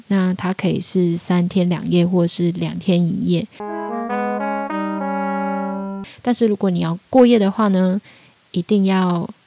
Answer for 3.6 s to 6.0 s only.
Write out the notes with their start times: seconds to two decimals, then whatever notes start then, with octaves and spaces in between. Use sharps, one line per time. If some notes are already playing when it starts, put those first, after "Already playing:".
Already playing: G#3
3.68 E4
3.89 A#3
4.09 G#3 B3
4.40 C#4
4.69 G3 D#4
5.01 C#4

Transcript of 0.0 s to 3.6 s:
那它可以是三天两夜，或是两天一夜。